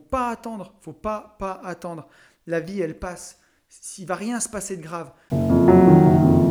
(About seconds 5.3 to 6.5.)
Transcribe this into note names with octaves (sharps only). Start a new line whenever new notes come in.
F#1
F2
F#3
D#3
F#1
F2